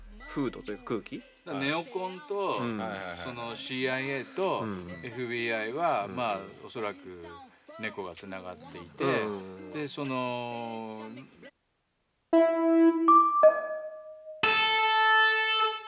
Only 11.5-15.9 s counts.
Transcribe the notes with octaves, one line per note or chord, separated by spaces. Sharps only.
E4
D6
D#5
A4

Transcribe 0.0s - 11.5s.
風土というか空気。ネオコンと、はいはいはい。その CIA と FBI は、まあおそらく 猫がつながっていて、でその